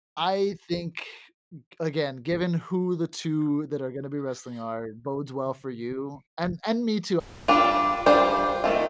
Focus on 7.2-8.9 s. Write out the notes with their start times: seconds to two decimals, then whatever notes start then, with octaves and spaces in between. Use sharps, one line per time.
7.48 G3 D4 F4
8.06 G3 D4 F4 C5
8.64 D#3 A3 C4 F4